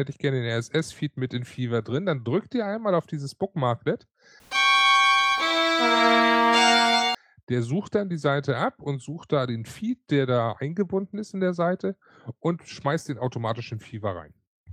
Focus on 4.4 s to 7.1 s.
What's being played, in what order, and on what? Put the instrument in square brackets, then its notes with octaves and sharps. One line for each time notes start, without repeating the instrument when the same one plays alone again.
[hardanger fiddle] G5 C#6
E4
[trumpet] A#3
[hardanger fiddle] F5 F#5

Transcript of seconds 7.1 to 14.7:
Der sucht dann die Seite ab und sucht da den Feed, der da eingebunden ist in der Seite und schmeißt den automatisch in Fever rein.